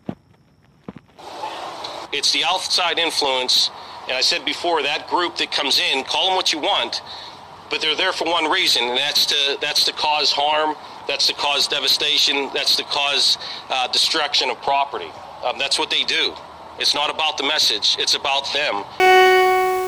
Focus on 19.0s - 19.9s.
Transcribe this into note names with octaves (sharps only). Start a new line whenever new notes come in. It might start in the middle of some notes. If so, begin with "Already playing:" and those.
Already playing: F#4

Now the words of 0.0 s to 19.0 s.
It's the outside influence, and I said before that group that comes in, call them what you want, but they're there for one reason, and that's to that's to cause harm, that's to cause devastation, that's to cause uh, destruction of property. Um, that's what they do. It's not about the message; it's about them.